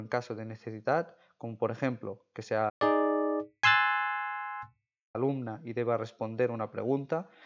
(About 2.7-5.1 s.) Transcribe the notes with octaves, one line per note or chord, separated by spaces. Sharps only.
D#4 G#4 D5
G#5 C6 E6 F#6 A6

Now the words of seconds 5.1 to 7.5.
alumna y deba responder una pregunta,